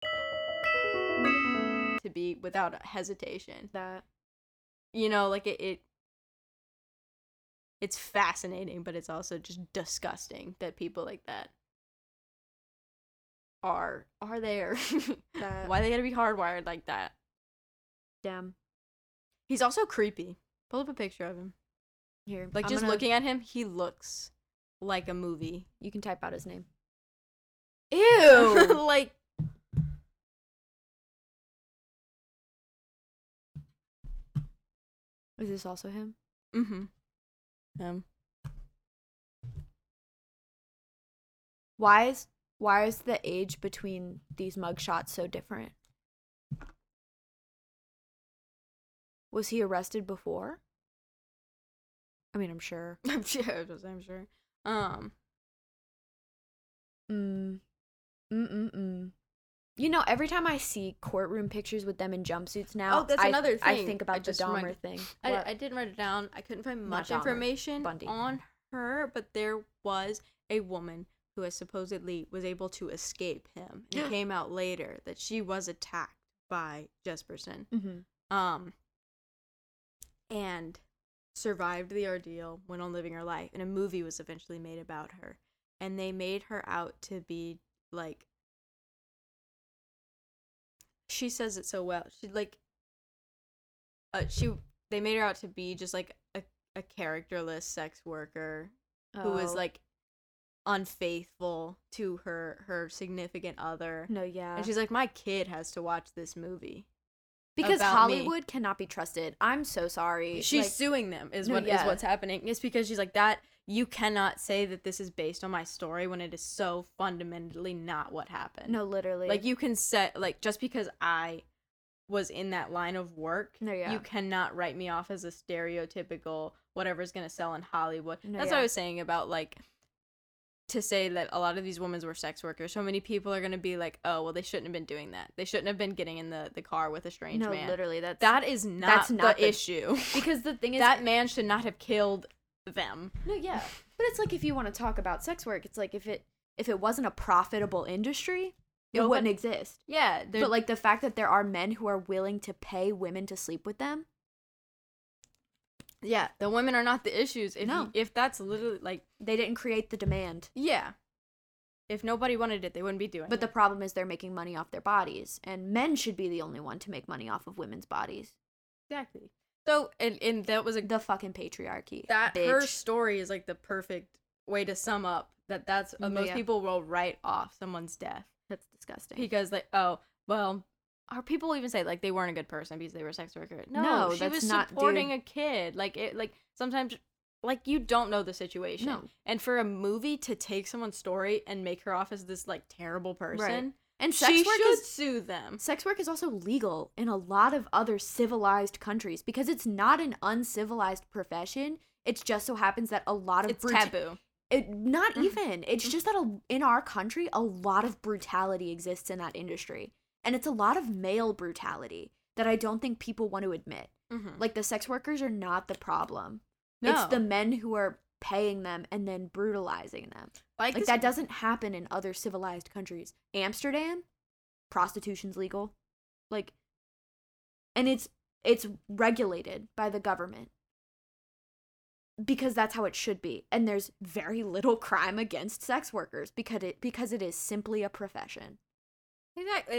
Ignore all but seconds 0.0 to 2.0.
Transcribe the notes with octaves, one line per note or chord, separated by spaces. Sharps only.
D#5 E6 B6 F#7
D#5
C#5
D#5
E5
D#5 E6 B6 E7
B4
G#4
F#4
E4
B3
C#4 D#6 G#6 C#7 E7
C#4
B3
A3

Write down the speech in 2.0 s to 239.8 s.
to be without hesitation. that. You know, like it, it it's fascinating, but it's also just disgusting that people like that are are there. That- Why they gotta be hardwired like that? Damn. He's also creepy. Pull up a picture of him. Here, Like I'm just gonna- looking at him, he looks like a movie. You can type out his name. Ew. like Is this also him? mm-hmm. Um Why is why is the age between these mugshots so different? Was he arrested before? I mean, I'm sure. I'm sure I'm sure. Um Mm. Mm. You know, every time I see courtroom pictures with them in jumpsuits now, Oh, that's I, another I thing. think I about the just Dahmer thing. I, I didn't write it down. I couldn't find much Dahmer, information Bundy. on her, but there was a woman who has supposedly was able to escape him. And it came out later that she was attacked by Jesperson. Mhm. Um and survived the ordeal, went on living her life, and a movie was eventually made about her. And they made her out to be like she says it so well. She like uh, she they made her out to be just like a, a characterless sex worker who was Oh. like unfaithful to her her significant other. no, yeah. And she's like, My kid has to watch this movie. because about me. Hollywood cannot be trusted. I'm so sorry. She's Like, suing them is No, what is yeah. what's happening. It's because she's like that you cannot say that this is based on my story when it is so fundamentally not what happened. no, literally. Like you can set like just because I was in that line of work, No, yeah. you cannot write me off as a stereotypical whatever's gonna sell in Hollywood. No, That's what. I was saying about like to say that a lot of these women were sex workers. So many people are gonna be like, oh well, they shouldn't have been doing that. They shouldn't have been getting in the the car with a strange no, man. literally. That's That is not, That's not the, the- issue. because the thing is that man should not have killed them. No, yeah. But it's like if you want to talk about sex work, it's like if it if it wasn't a profitable industry, it No, wouldn't but- exist. Yeah, But like the fact that there are men who are willing to pay women to sleep with them, yeah, the women are not the issues. If No. if that's literally like they didn't create the demand. yeah, if nobody wanted it, they wouldn't be doing it. But the it. problem is they're making money off their bodies, and men should be the only one to make money off of women's bodies. exactly. So and and that was a The fucking patriarchy. that bitch. her story is like the perfect way to sum up that that's uh, Mm, most yeah. people will write off someone's death That's disgusting. because like oh well are people even say like they weren't a good person because they were a sex worker no, No, she was not- supporting dude. a kid like it like sometimes like you don't know the situation No. and for a movie to take someone's story and make her off as this like terrible person and sex she work should is sue them Sex work is also legal in a lot of other civilized countries because it's not an uncivilized profession. It just so happens that a lot of It's bruta- taboo. It, not Mhm. even. It's just that a, in our country, a lot of brutality exists in that industry. And it's a lot of male brutality that I don't think people want to admit. Mhm. Like the sex workers are not the problem. No. It's the men who are paying them and then brutalizing them. like, Like that doesn't happen in other civilized countries. Amsterdam, prostitution's legal. Like and it's it's regulated by the government. Because that's how it should be. And there's very little crime against sex workers because it because it is simply a profession. Exactly.